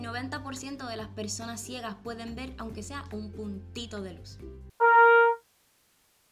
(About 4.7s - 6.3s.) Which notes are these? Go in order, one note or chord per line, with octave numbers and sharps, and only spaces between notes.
A#4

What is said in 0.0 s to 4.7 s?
90% de las personas ciegas pueden ver aunque sea un puntito de luz.